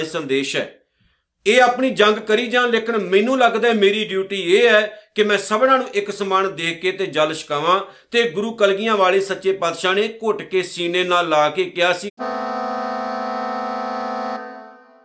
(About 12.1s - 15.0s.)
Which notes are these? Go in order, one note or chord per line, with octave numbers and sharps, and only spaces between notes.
A3 B3 C4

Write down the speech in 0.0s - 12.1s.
ਸੰਦੇਸ਼ ਹੈ। ਇਹ ਆਪਣੀ ਜੰਗ ਕਰੀ ਜਾਣ, ਲੇਕਿਨ ਮੈਨੂੰ ਲੱਗਦਾ ਮੇਰੀ ਡਿਊਟੀ ਇਹ ਹੈ ਕਿ ਮੈਂ ਸਭਨਾਂ ਨੂੰ ਇੱਕ ਸਮਾਨ ਦੇਖ ਕੇ ਤੇ ਜਲ ਛਕਾਵਾਂ ਤੇ ਗੁਰੂ ਕਲਗੀਆਂ ਵਾਲੇ ਸੱਚੇ ਪਾਤਸ਼ਾਹ ਨੇ ਘੁੱਟ ਕੇ ਸੀਨੇ ਨਾਲ ਲਾ ਕੇ ਕਿਹਾ ਸੀ